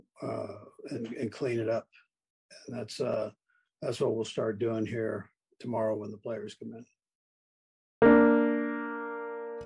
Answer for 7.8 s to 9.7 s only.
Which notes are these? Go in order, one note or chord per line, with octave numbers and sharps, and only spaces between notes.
A#3 D4